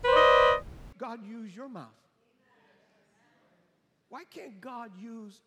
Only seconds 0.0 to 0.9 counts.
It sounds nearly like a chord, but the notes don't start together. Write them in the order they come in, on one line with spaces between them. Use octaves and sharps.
B4 C5 D5 D#5